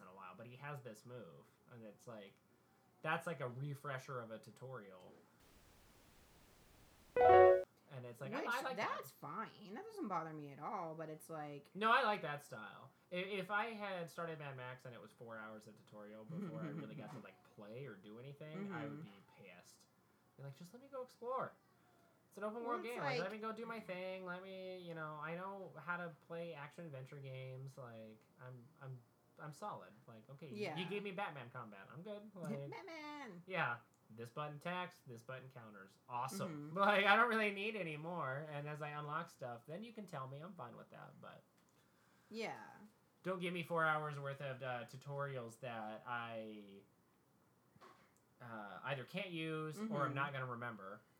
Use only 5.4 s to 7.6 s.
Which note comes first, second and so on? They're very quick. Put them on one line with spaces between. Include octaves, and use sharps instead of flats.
B4 F#5 E5 F#4 C#5